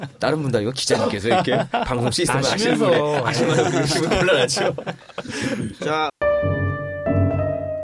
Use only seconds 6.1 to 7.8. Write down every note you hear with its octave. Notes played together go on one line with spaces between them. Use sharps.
D5
G1 F#2 C#3
G1 F#2 C#3 E5
E5
D#5